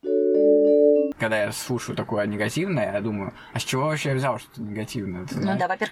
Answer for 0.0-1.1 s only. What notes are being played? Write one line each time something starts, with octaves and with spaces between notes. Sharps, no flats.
D4 F#4 A4 C#5
G#3 D4 A4 D5
D4 A4 D5
C#4